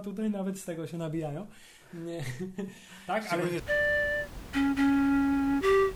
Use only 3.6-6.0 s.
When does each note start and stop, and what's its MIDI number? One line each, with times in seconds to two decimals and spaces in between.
3.68 4.22 74
4.54 4.72 61
4.76 5.60 61
5.62 5.84 67